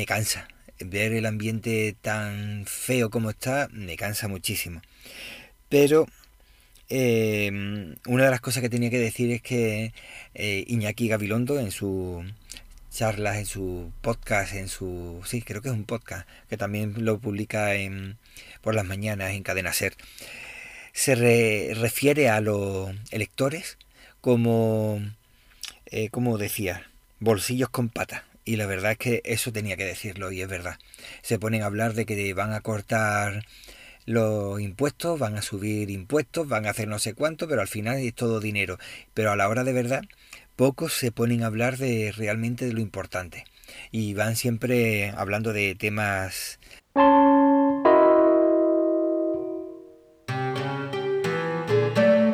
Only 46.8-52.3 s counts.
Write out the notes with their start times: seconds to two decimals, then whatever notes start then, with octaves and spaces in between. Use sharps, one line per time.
46.96 C#4 C#5 A5 C6
47.85 E4 F#4 A#4 D#5 C6
50.28 C3
50.56 C#3 C#4
50.93 G4
51.24 E3 F3 B3
51.68 A#2 D3 G#4
51.96 F#3 A3 D5